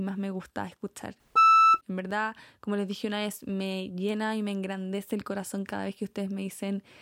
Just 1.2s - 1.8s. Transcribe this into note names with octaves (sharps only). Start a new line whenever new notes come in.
E6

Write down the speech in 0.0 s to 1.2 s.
más me gusta escuchar.